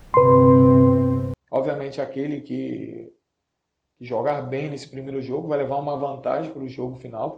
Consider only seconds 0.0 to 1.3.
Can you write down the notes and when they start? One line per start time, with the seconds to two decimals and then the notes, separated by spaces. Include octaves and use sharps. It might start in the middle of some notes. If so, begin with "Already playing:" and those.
0.14 G1 C3 C4 B4 C6